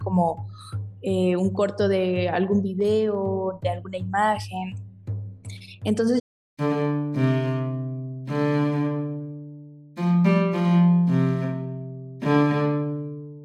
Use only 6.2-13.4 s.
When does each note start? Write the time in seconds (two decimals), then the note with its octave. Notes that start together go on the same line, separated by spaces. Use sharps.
6.59 D3
7.16 C3
8.28 D3
9.97 F3
10.25 G3
10.53 F3
11.09 C3
12.22 D3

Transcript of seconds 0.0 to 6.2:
como eh, un corto de algún video, de alguna imagen. Entonces